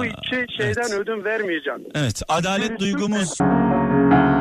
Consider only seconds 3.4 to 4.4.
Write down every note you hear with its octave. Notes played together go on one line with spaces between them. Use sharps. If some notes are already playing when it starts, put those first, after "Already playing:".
Already playing: D2 C#3 F#3
A#3
F#3
C#3
D2